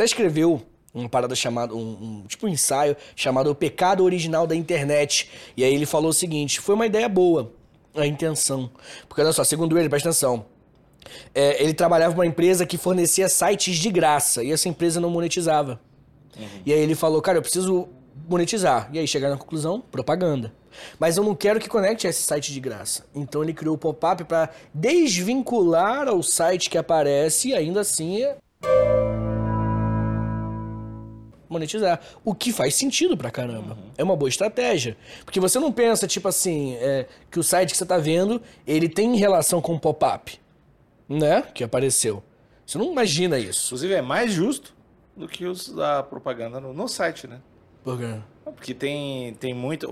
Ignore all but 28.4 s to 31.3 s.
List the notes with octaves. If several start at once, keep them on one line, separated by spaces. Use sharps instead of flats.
A1 E3 C5 D5